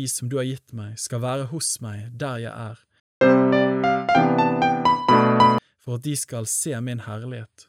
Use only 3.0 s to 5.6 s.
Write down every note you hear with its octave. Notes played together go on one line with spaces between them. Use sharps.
C3 G3 C4 C5
D5
F5
F5
C3 E3 B3 D4 G5
A5
G5
B5
B2 A3 D4 B5
B5